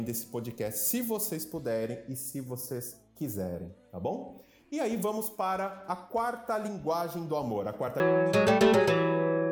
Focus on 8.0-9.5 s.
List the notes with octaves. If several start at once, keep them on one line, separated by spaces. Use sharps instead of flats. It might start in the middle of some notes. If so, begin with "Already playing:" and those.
Already playing: E3 F#3
F#3 G#3
G3 A3
G3 A3
F#3 G#3
E3 F#3